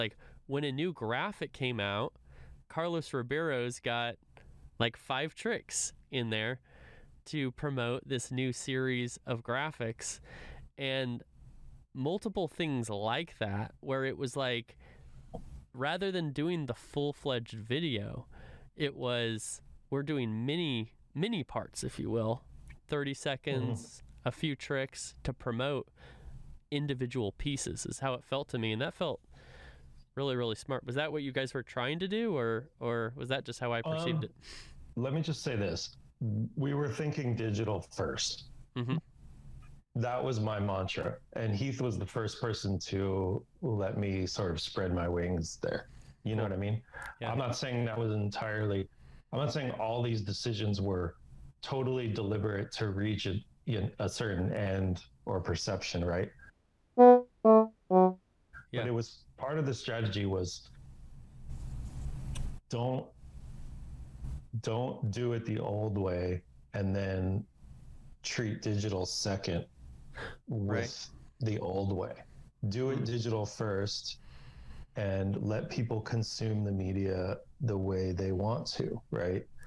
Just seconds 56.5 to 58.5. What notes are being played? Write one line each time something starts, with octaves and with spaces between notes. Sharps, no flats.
B3
A3
F#3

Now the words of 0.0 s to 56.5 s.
like when a new graphic came out, Carlos Ribeiro's got like five tricks in there to promote this new series of graphics and multiple things like that where it was like rather than doing the full-fledged video it was we're doing mini mini parts if you will 30 seconds a few tricks to promote individual pieces is how it felt to me and that felt really really smart was that what you guys were trying to do or or was that just how i perceived Um, it Let me just say this: we were thinking digital 1st Mhm. That was my mantra, and Heath was the first person to let me sort of spread my wings there. You know what I mean? Yeah. I'm not saying that was entirely. I'm not saying all these decisions were totally deliberate to reach a, you know, a certain end or perception, right?